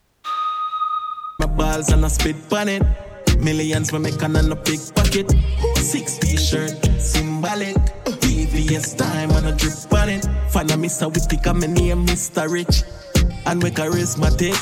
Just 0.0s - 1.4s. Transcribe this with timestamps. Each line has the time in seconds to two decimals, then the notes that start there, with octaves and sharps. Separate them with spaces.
0.24 D#6